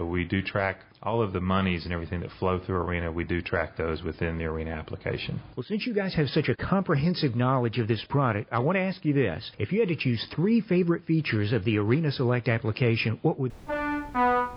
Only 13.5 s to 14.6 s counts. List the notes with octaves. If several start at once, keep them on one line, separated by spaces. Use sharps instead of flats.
D4
B3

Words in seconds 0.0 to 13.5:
but we do track all of the monies and everything that flow through Arena, we do track those within the Arena application. Well, since you guys have such a comprehensive knowledge of this product, I want to ask you this. If you had to choose three favorite features of the Arena Select application, what would